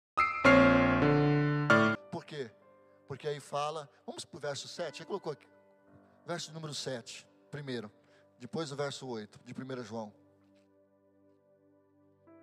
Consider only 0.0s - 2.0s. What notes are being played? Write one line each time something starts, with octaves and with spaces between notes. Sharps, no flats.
D#6 E6 C7 D7
A#1 C4 C#5 F6 C7
D3
A2 D5 C#6 F6